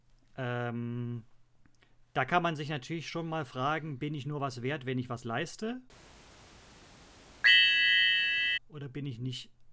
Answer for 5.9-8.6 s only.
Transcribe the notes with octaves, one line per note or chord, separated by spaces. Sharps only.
G#6 A#6 B6 E7 F#7 G7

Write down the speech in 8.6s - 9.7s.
Oder bin ich nicht